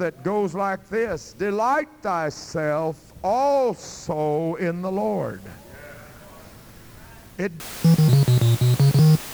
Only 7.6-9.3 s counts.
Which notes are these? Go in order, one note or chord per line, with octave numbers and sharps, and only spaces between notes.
E3
D#3
B2
C#3
B2
A#2
B2
C#3
C#3
D#3